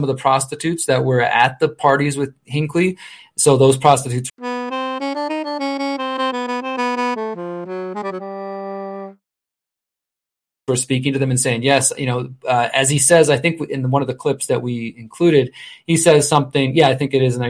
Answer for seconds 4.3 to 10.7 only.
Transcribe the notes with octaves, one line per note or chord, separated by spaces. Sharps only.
B3
C4
C#4
D4
D#4
D4
C#4
C#4
C4
C4
B3
B3
C4
B3
B3
A3
F3
F#3
G#3
G3
F#3
G3